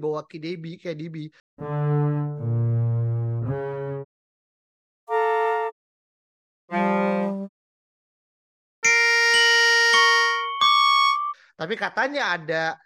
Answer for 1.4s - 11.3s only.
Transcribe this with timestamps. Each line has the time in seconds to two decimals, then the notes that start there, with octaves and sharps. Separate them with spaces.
1.62 D3
2.40 A#2
3.46 C#3
5.08 A4 F5 A#5 D6
6.71 F3 G3
8.85 A#4 C7 D7
9.34 F#7
9.93 C#6 C#7 G7
10.61 C#6 D6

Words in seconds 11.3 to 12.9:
tapi katanya ada